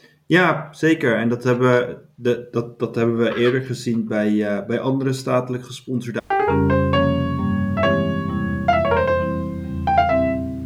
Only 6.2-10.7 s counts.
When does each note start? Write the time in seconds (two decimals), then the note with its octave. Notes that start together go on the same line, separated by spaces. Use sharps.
6.30 G4
6.40 G#4
6.47 F2 C#3 G3 C#4 G4 A#4
6.70 C5
6.92 C3 F3 A#3 C#4 C#5
7.38 G2 G3 A#3
7.77 E5
7.82 E3 G#3 C4 E4 G4 C#5
8.28 E2 C3 G3 A#3 E4
8.68 F5
8.73 F2 E3 A#3 E4 E5
8.85 C#5
8.91 A#4
8.97 C5
9.07 C5
9.19 E3 G3 C4 E4
9.64 E2 C#3 G3 C4
9.87 G5
9.98 F5
10.09 A#2 G3 C4 E4 G4 E5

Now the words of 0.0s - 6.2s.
Ja, zeker. En dat hebben, de, dat, dat hebben we eerder gezien bij, bij andere statelijk gesponsorde